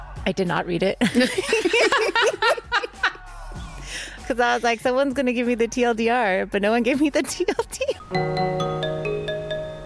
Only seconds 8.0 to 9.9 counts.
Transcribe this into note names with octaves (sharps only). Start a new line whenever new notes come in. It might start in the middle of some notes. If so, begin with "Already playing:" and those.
Already playing: D#6
F#3
D#3 F#5
F#3 F#5
D#3 D#6
D#5
G#4
D#5
D#5